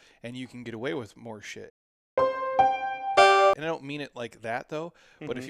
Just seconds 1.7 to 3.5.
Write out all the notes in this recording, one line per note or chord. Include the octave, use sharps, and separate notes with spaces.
C5 C6
G5
G4 D5 F5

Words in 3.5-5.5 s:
And I don't mean it like that though, but if mm-hmm.